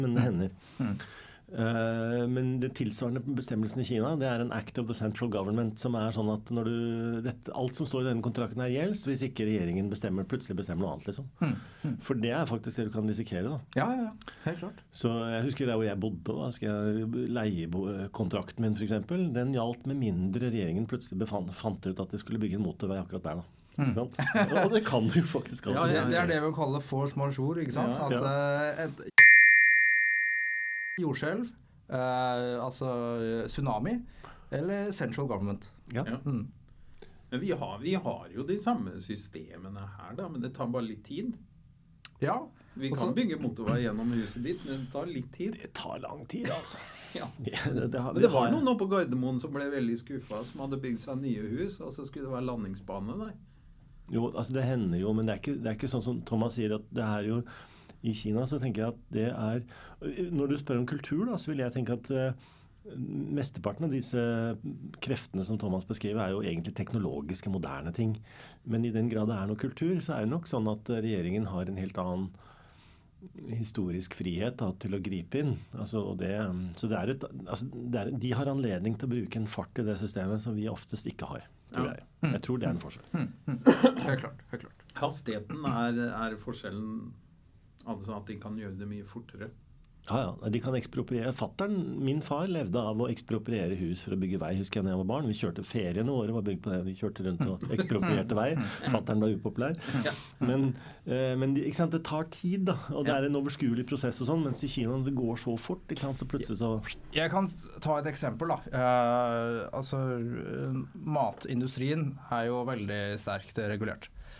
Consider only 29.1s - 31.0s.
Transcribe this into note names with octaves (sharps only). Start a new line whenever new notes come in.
A6 A#6 C7 D7